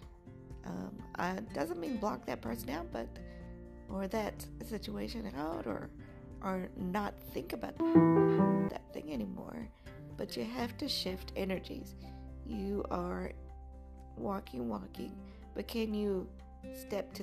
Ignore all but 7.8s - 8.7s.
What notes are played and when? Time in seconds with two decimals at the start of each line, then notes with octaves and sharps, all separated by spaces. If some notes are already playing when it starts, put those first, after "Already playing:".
Already playing: E4
7.95 E3
8.16 G4
8.38 G3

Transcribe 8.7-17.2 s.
that thing anymore but you have to shift energies. You are walking, walking, but can you step to